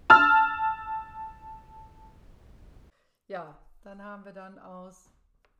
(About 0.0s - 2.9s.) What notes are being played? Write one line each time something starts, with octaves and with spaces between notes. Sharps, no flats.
A5 E6 F6